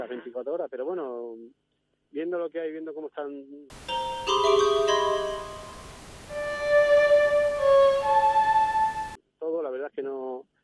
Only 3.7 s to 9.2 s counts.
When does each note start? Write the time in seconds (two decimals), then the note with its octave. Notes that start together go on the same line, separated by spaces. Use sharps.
3.88 C5 A#5 G7
4.27 G4 G#4 B5 C6 D6
4.44 E5 C#6 D6 D7
4.59 C#6 D#6 G6
4.87 G4 D#5 B5 C6 G#6
6.33 D5
7.59 C#5
8.06 A5